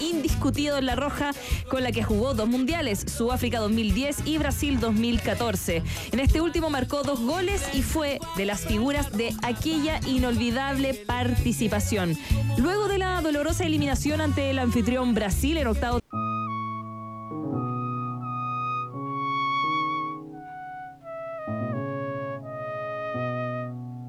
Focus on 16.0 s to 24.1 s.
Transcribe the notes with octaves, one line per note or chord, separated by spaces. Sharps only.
A2 D#6
C#6
C#6
D#3
C#3
B2 D#6
D#6
C#3 C#6
D#3
F#5
E5
D#5
A2
B2
C#3 C#5
D#5
B2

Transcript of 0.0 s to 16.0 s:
indiscutido en la roja con la que jugó dos mundiales, Sudáfrica 2010 y Brasil 2014. En este último marcó dos goles y fue de las figuras de aquella inolvidable participación. Luego de la dolorosa eliminación ante el anfitrión Brasil en octavos